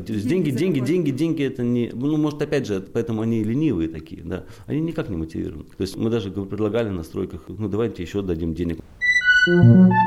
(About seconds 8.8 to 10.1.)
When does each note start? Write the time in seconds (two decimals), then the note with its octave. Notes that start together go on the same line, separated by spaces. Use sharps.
9.01 B6
9.21 F#6
9.47 F3
9.62 A#2
9.74 F#3
9.91 A5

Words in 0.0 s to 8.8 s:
Деньги, деньги, деньги, деньги, это не... Ну, может, опять же, поэтому они ленивые такие, да. Они никак не мотивированы. То есть мы даже предлагали на стройках, ну, давайте еще дадим денег.